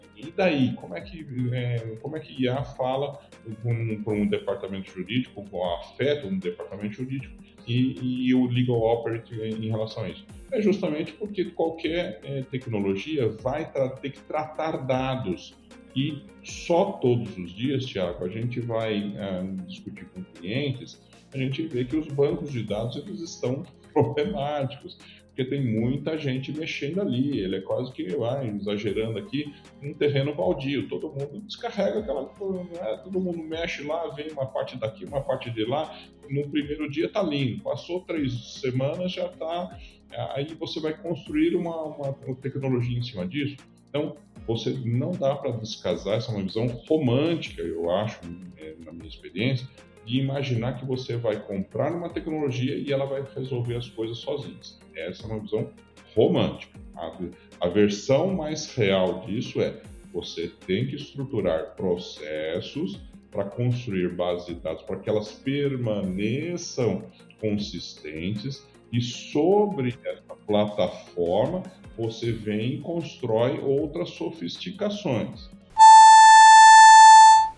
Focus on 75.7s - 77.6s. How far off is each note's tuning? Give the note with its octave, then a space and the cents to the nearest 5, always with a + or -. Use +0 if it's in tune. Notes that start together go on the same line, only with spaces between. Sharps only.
A5 +5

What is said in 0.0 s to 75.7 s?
e daí, como é que, é, como é que IA fala para um, um, departamento jurídico, afeta um departamento jurídico e, e o legal operate em, em, relação a isso? É justamente porque qualquer é, tecnologia vai ter que tratar dados e só todos os dias, Tiago, a gente vai é, discutir com clientes, a gente vê que os bancos de dados eles estão problemáticos porque tem muita gente mexendo ali. Ele é quase que, vai, exagerando aqui, um terreno baldio. Todo mundo descarrega aquela né? todo mundo mexe lá, vem uma parte daqui, uma parte de lá. No primeiro dia tá lindo, passou três semanas, já tá. Aí você vai construir uma, uma tecnologia em cima disso. Então, você não dá para descasar, essa é uma visão romântica, eu acho, é, na minha experiência, de imaginar que você vai comprar uma tecnologia e ela vai resolver as coisas sozinha. Essa é uma visão romântica. A, a versão mais real disso é você tem que estruturar processos para construir bases de dados para que elas permaneçam consistentes e sobre essa plataforma você vem e constrói outras sofisticações,